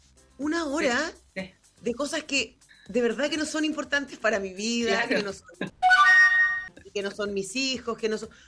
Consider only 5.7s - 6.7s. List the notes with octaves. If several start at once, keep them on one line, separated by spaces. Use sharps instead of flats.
F#5
F#6
D6
A#6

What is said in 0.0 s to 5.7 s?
Una hora de cosas que de verdad que no son importantes para mi vida, que, no son,